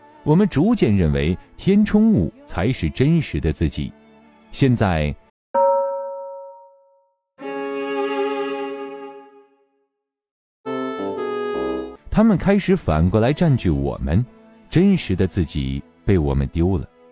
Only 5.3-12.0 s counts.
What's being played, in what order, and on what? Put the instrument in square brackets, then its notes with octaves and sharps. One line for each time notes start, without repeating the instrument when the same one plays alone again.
[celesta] C#5 A#5 E6
[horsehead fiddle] C#4 G#4
[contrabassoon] C3 [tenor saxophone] A4
[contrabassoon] G2
[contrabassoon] B2 [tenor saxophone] G#4
[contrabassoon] C2